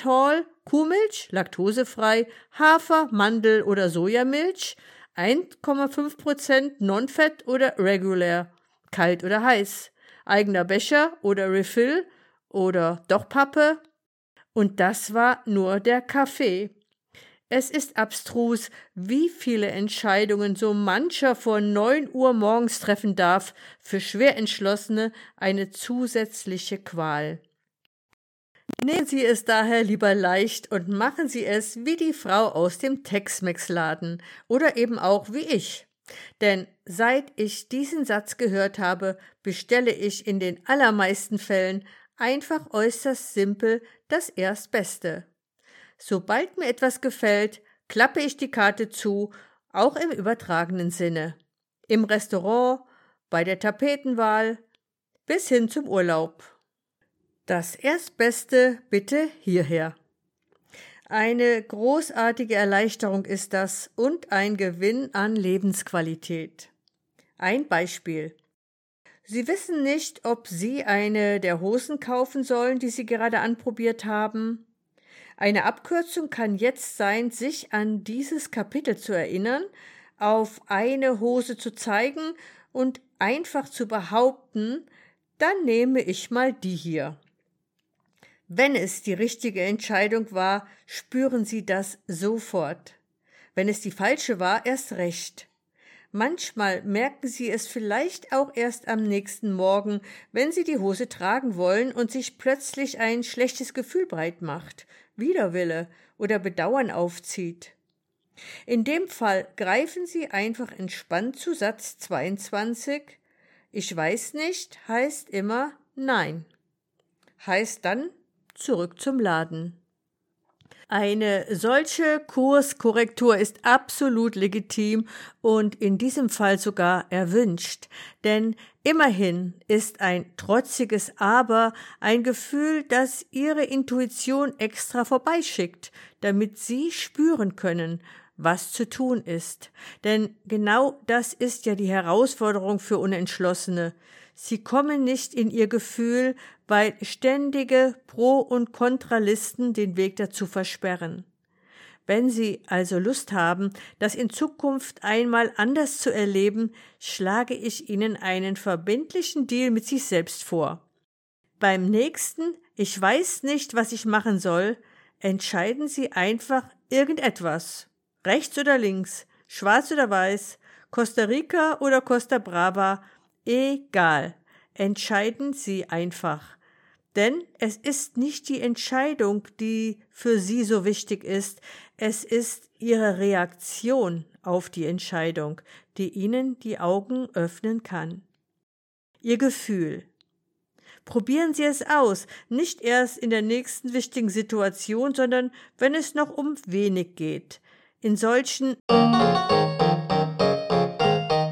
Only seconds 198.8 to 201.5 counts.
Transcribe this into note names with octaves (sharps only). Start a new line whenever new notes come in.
F#2 D#3 A#3
F#4
F2 C#3 F4
F#4
G#2 D#3 C#5
F2 D#3
F#2 D#3
F#2 C#3 D#5
F2 C#3
G#2 D#3 F5
D#3 D#5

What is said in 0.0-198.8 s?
Tall, Kuhmilch, laktosefrei, Hafer, Mandel oder Sojamilch, 1,5% Non-Fett oder Regular, kalt oder heiß, eigener Becher oder Refill? Oder doch Pappe. Und das war nur der Kaffee. Es ist abstrus, wie viele Entscheidungen so mancher vor neun Uhr morgens treffen darf, für Schwerentschlossene eine zusätzliche Qual. Nehmen Sie es daher lieber leicht und machen Sie es wie die Frau aus dem Tex-Mex-Laden oder eben auch wie ich. Denn seit ich diesen Satz gehört habe, bestelle ich in den allermeisten Fällen einfach äußerst simpel das Erstbeste. Sobald mir etwas gefällt, klappe ich die Karte zu, auch im übertragenen Sinne. Im Restaurant, bei der Tapetenwahl, bis hin zum Urlaub. Das Erstbeste bitte hierher. Eine großartige Erleichterung ist das und ein Gewinn an Lebensqualität. Ein Beispiel. Sie wissen nicht, ob Sie eine der Hosen kaufen sollen, die Sie gerade anprobiert haben. Eine Abkürzung kann jetzt sein, sich an dieses Kapitel zu erinnern, auf eine Hose zu zeigen und einfach zu behaupten, dann nehme ich mal die hier. Wenn es die richtige Entscheidung war, spüren Sie das sofort. Wenn es die falsche war, erst recht. Manchmal merken Sie es vielleicht auch erst am nächsten Morgen, wenn Sie die Hose tragen wollen und sich plötzlich ein schlechtes Gefühl breit macht, Widerwille oder Bedauern aufzieht. In dem Fall greifen Sie einfach entspannt zu Satz 22 Ich weiß nicht heißt immer Nein. Heißt dann zurück zum Laden. Eine solche Kurskorrektur ist absolut legitim und in diesem Fall sogar erwünscht, denn immerhin ist ein trotziges Aber ein Gefühl, das Ihre Intuition extra vorbeischickt, damit Sie spüren können, was zu tun ist. Denn genau das ist ja die Herausforderung für Unentschlossene. Sie kommen nicht in ihr Gefühl, weil ständige Pro- und Kontralisten den Weg dazu versperren. Wenn Sie also Lust haben, das in Zukunft einmal anders zu erleben, schlage ich Ihnen einen verbindlichen Deal mit sich selbst vor. Beim nächsten Ich weiß nicht, was ich machen soll, entscheiden Sie einfach irgendetwas. Rechts oder links, schwarz oder weiß, Costa Rica oder Costa Brava, egal. Entscheiden Sie einfach. Denn es ist nicht die Entscheidung, die für Sie so wichtig ist, es ist Ihre Reaktion auf die Entscheidung, die Ihnen die Augen öffnen kann. Ihr Gefühl. Probieren Sie es aus, nicht erst in der nächsten wichtigen Situation, sondern wenn es noch um wenig geht in solchen